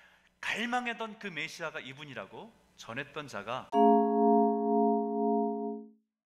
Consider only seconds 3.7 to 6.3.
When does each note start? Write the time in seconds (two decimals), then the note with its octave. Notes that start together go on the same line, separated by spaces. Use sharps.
3.72 A3 C#4 G#4 F5 A#5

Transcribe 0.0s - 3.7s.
갈망했던 그 메시아가 이분이라고 전했던 자가